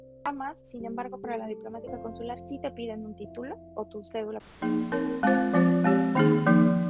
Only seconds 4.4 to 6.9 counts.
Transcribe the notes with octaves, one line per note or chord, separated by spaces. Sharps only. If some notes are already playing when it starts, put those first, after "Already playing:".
F3 A#3 D#4 G#4
C4 D#4 A#4 C#5
G#3 C4 F4 C5
F3 C4 F4 C5
G#3 C4 G4 C#5
D#3 A#3 D#4 G#4 C5
F3 A#3 D#4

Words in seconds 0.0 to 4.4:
ramas, sin embargo, para la diplomática consular sí te piden un título o tu cédula